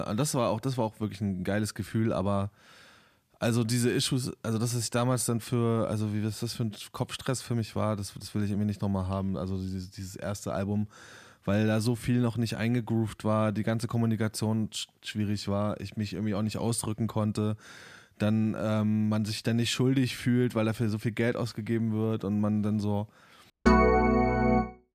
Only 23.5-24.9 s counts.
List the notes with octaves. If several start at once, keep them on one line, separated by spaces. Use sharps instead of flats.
B1 A3 B3 F#4 C#7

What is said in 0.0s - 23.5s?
Und das war auch, das war auch wirklich ein geiles Gefühl, aber also diese Issues, also dass ich damals dann für, also wie was das für ein Kopfstress für mich war, das, das will ich irgendwie nicht nochmal haben. Also dieses, dieses erste Album, weil da so viel noch nicht eingegroovt war, die ganze Kommunikation sch schwierig war, ich mich irgendwie auch nicht ausdrücken konnte. Dann ähm, man sich dann nicht schuldig fühlt, weil dafür so viel Geld ausgegeben wird und man dann so.